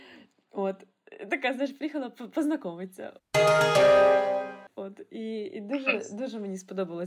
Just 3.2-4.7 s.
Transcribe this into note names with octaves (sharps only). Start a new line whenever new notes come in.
D#3 G#4
A#4
G#4
G3 C4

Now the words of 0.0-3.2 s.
От така, знаєш, приїхала познайомитися.